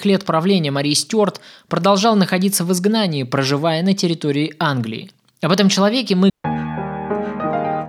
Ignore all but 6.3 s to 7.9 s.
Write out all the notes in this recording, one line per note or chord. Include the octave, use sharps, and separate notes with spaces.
D#2 G#5
G3
G#3
D#3 D#5
F5
G5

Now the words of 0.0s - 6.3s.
лет правления Марии Стюарт продолжал находиться в изгнании, проживая на территории Англии. Об этом человеке мы